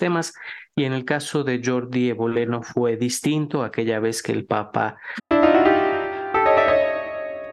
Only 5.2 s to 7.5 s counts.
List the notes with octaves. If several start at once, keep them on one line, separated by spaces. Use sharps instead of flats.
D4 E4
D#4 F4
E4 F#4
F4 G4
G4 A4
C#5 D#5
D5 E5
C#5 D#5